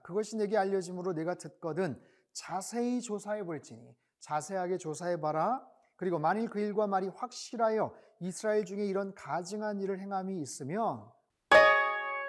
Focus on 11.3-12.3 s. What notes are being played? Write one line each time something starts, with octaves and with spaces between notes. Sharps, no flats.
G#4 C#5 D#5